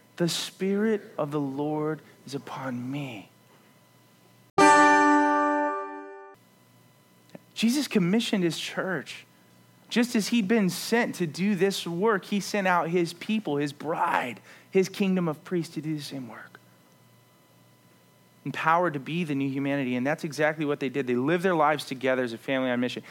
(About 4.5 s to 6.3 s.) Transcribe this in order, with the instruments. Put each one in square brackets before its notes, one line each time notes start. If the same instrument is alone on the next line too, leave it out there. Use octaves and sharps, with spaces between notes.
[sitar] D4 G4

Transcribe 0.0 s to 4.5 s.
The Spirit of the Lord is upon me.